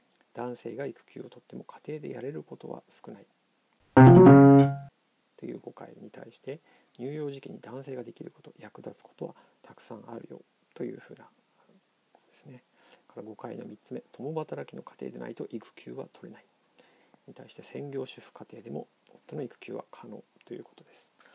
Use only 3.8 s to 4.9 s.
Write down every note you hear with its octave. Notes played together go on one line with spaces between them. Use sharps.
C3
F3
F#3
C#3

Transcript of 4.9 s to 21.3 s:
という誤解に対して乳幼児期に男性ができること役立つことはたくさんあるよというふうなことですね。から5回の3つ目共働きの家庭でないと育休は取れない に対して専業主婦家庭でも夫の育休は可能ということです。